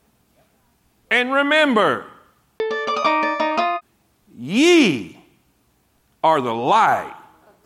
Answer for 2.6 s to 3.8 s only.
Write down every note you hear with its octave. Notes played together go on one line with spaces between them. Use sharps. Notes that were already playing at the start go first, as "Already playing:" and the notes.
Already playing: A4
D5
D5 D6
D#6
D#4 D6
D5
D#4
F4 D#6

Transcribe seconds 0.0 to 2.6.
And remember,